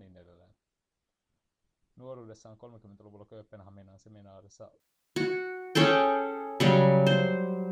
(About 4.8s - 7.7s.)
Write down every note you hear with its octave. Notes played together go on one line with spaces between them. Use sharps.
F#4
C#4 G#4 A4 G5
C#3 F#3 G3
C5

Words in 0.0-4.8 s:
niin edelleen. Nuoruudessaan 30-luvulla Kööpenhaminan seminaarissa